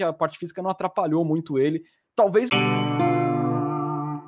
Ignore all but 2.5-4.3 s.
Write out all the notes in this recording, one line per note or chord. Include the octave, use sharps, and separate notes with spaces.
B2 D3 G3
F4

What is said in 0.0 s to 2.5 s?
a parte física não atrapalhou muito ele. Talvez